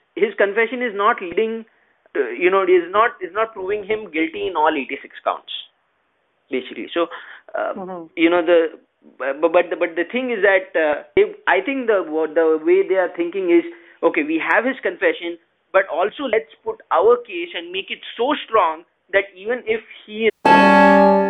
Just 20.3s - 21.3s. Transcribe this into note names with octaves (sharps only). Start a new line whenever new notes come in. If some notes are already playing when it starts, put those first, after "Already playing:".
G3 C#4 A5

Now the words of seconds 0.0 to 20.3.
his confession is not leading, to, you know, is not is not proving him guilty in all 86 counts, basically. So, uh, Mhm. you know, the but but the, but the thing is that uh, they, I think the what the way they are thinking is okay. We have his confession, but also let's put our case and make it so strong that even if he